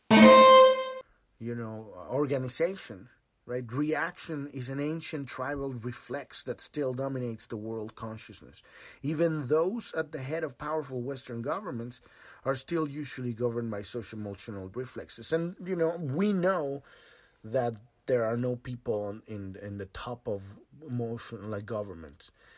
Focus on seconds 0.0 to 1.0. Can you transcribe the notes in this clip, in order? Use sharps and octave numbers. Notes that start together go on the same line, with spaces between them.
A3
D#4
C5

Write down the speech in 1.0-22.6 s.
you know, organization right? Reaction is an ancient tribal reflex that still dominates the world consciousness. Even those at the head of powerful Western governments are still usually governed by social emotional reflexes. And, you know, we know that there are no people in, in the top of emotional like governments.